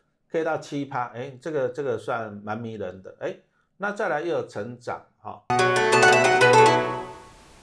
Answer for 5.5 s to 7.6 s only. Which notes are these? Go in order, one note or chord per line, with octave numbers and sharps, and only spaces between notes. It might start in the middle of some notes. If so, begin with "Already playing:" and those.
Already playing: B2 F#5
F#3
A3
B2 A5
F#5
B2 E5
F#3 F#5
B2 B4
A4
F#3
E4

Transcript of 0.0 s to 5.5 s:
可以到七趴，哎，这个这个算蛮迷人的，哎。那再来又有成长，哈。